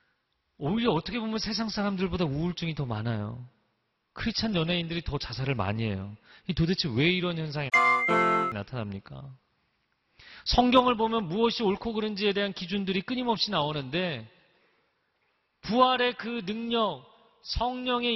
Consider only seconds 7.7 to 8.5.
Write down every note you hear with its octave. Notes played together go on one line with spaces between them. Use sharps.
B2 B3 F5 C6 D6 C7
C3 F3 A3 E6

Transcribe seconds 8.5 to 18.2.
나타납니까? 성경을 보면 무엇이 옳고 그른지에 대한 기준들이 끊임없이 나오는데 부활의 그 능력, 성령의